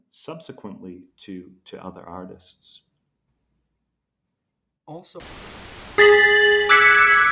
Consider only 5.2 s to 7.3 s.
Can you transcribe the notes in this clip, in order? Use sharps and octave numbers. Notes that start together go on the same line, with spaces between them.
G#4 A6 B6 F#7
D6 E6 F#6 G#6 B6 C#7